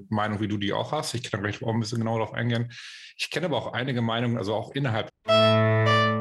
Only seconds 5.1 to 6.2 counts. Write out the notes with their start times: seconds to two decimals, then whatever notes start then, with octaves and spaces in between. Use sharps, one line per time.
5.28 A2 A3 E5
5.86 D5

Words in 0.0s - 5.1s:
Meinung, wie du die auch hast. Ich kann gleich auch ein bisschen genauer darauf eingehen. Ich kenne aber auch einige Meinungen, also auch innerhalb